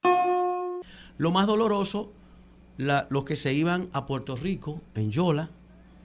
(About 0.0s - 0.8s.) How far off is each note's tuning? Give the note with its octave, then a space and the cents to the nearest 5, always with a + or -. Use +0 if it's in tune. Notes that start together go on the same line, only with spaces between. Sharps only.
F4 +45